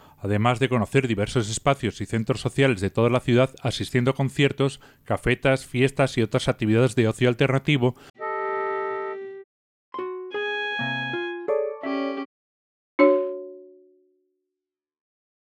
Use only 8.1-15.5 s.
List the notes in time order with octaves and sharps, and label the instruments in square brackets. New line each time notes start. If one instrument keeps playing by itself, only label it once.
[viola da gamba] G4 [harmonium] A4 D#5
[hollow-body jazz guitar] F#4 C6
[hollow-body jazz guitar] G#4 [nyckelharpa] G#5
[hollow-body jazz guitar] C3 A#3
F4
[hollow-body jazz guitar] G#4 [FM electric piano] A4 C#5 D5
[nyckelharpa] C#4 G4 [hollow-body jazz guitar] E5
[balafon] D4 F#4 C#5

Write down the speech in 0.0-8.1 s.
además de conocer diversos espacios y centros sociales de toda la ciudad asistiendo a conciertos, cafetas, fiestas y otras actividades de ocio alternativo,